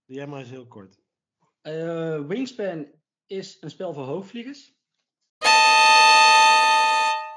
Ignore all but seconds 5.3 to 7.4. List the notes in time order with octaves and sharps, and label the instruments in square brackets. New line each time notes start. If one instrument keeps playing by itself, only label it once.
[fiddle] D#5 A5